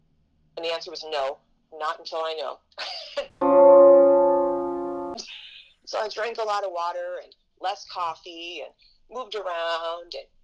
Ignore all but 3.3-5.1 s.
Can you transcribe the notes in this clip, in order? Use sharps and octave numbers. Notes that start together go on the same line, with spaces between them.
F3 C#4